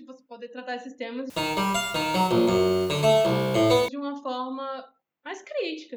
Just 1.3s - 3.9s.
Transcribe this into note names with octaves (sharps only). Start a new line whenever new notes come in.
D#3
G3
F5
D#3
F#3
A#1
F#2
D3
A3
C2
A2
B3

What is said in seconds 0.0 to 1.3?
você poder tratar esses temas